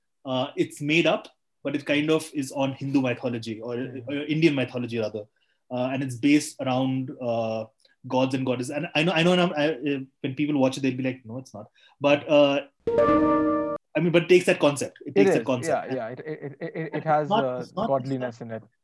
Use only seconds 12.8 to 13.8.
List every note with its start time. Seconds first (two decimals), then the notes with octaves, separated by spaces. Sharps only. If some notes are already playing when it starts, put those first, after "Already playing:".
12.87 A#4
12.98 D5
13.09 D#4